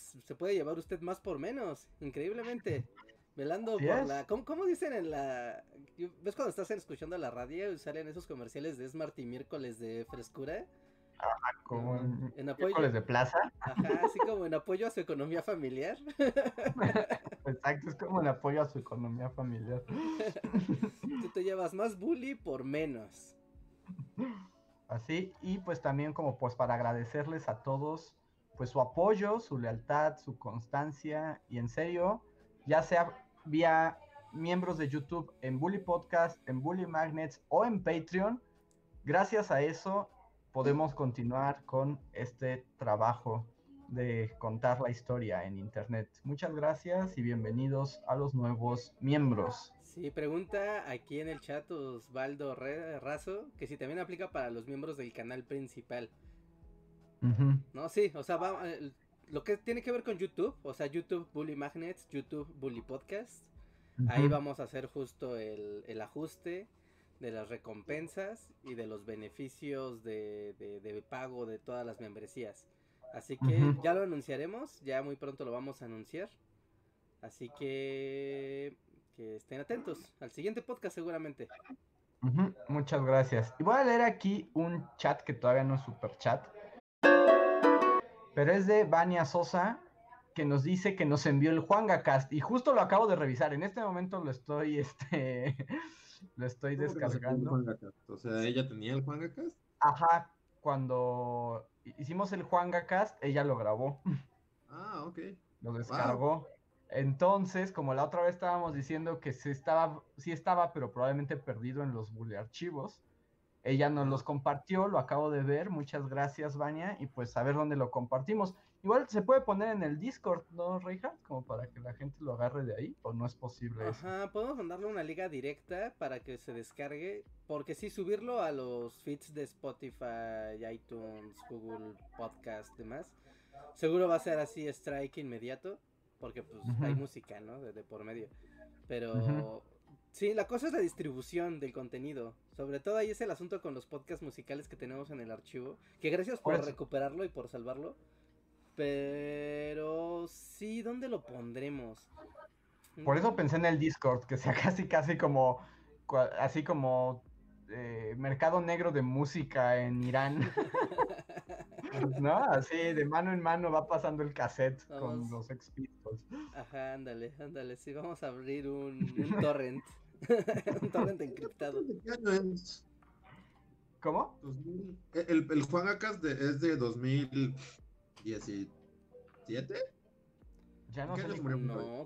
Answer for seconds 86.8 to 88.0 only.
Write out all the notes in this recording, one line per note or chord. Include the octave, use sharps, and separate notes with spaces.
D4 F4 C5 C#5
F#4 E5
D4 E4 B4
F#4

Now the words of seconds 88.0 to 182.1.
pero es de Vania Sosa que nos dice que nos envió el Juangacast y justo lo acabo de revisar. En este momento lo estoy, este, lo estoy descargando. O sea, ella tenía el Juangacast. Ajá, cuando hicimos el Juangacast, ella lo grabó. Ah, ok. Lo descargó. Entonces, como la otra vez estábamos diciendo que sí estaba, sí estaba, pero probablemente perdido en los archivos, ella nos los compartió, lo acabo de ver, muchas gracias, Vania, y pues a ver dónde lo compartimos. Igual se puede poner en el Discord, ¿no, Reija? Como para que la gente lo agarre de ahí, o no es posible Ajá, podemos mandarle una liga directa para que se descargue, porque sí, subirlo a los feeds de Spotify, iTunes, Google Podcast, demás, seguro va a ser así strike inmediato, porque pues hay música, ¿no? De, por medio. Pero sí, la cosa es la distribución del contenido. Sobre todo ahí es el asunto con los podcasts musicales que tenemos en el archivo. Que gracias por recuperarlo y por salvarlo. Pero sí, ¿dónde lo pondremos? Por eso pensé en el Discord, que sea casi, casi como, así como eh, mercado negro de música en Irán. ¿No? Así de mano en mano va pasando el cassette con los expitos. Ajá, ándale, ándale. Sí, vamos a abrir un, torrent. un torrent encriptado. ¿Cómo? El, el Juan Acas de, es de 2017. Ya no sé. No,